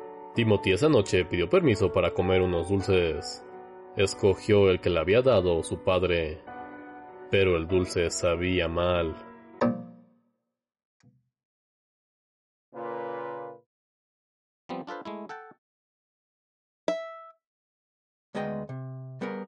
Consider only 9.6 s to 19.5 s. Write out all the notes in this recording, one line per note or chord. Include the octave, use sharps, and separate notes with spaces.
A#2 D#3 F3 G3 A#3
A#2 C#3 A#3 F4 B4
F3 G3 B3 C4
D4 F4 A4 B4 C5
G#3 A3 E4
A4 F#5 G5 A5
E5
D2 G#3 B3 D#5 G5
C3
G3 B3 G#4 A#4